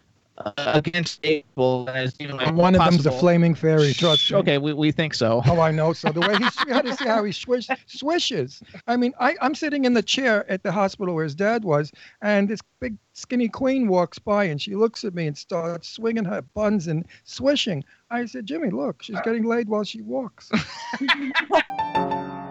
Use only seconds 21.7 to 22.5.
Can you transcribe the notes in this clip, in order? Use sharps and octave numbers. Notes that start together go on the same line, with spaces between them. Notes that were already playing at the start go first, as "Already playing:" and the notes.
Already playing: G5
A5
C#2 C#3 F#3 A5
A5